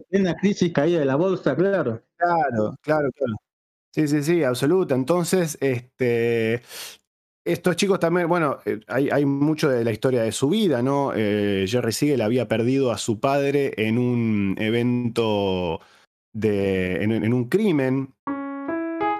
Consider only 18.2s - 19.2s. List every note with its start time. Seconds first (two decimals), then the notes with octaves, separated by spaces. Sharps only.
18.27 C#4
18.68 E4
19.01 G#4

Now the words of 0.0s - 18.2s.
Una crisis, caída de la bolsa, claro. Claro, claro, claro. Sí, sí, sí, absoluta. Entonces, este, estos chicos también, bueno, eh, hay, mucho de la historia de su vida, ¿no? Eh, Jerry Siegel había perdido a su padre en un evento, de, en, un crimen.